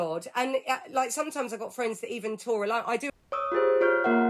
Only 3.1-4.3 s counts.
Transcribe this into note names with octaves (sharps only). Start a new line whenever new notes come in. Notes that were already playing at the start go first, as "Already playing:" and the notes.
C#5 D#6 E6
F4 G4 G#4 C5
F4 C#5 F6 G6
A#3 F4 A#4 E5 F#5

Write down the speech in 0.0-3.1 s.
odd, and uh, like sometimes I've got friends that even tour alone. I do